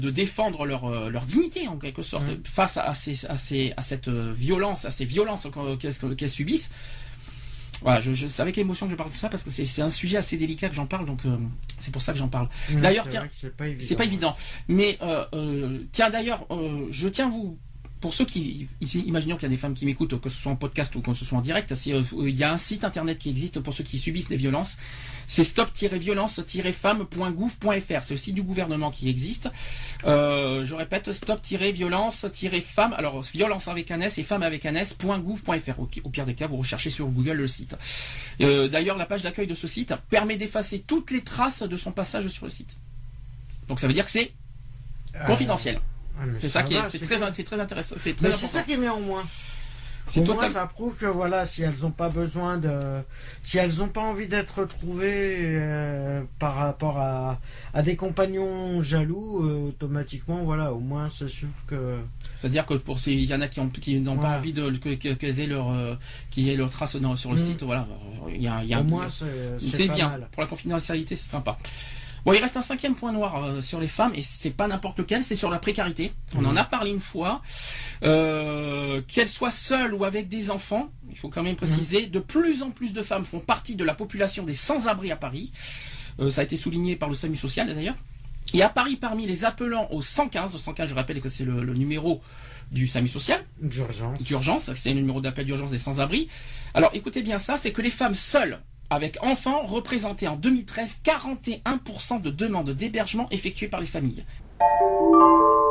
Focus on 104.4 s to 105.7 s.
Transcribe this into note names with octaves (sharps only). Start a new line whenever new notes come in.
D5 F5 A5
G4
E4
D6
D5 A5 C6
A4